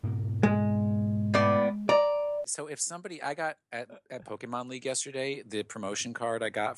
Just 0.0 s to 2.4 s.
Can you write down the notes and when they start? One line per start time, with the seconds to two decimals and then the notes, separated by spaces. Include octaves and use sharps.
0.03 G#2 B2 A#3
0.43 G#3
1.34 A2 B3 D5
1.89 D5 A#5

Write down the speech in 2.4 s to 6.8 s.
So if somebody, I got at, at Pokemon League yesterday, the promotion card I got